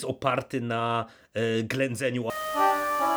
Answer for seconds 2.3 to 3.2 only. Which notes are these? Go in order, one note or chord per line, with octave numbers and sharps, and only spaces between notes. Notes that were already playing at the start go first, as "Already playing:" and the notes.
Already playing: D#5
D4 G4 D5
C#4 E4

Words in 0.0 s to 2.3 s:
oparty na ględzeniu